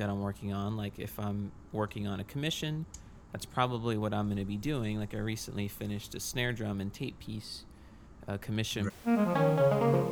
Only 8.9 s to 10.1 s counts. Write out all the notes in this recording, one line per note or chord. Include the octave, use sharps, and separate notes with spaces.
A#3
G#3
F3
D#3 C#4
C#3 C#4
G#3
C#3 A#3
F3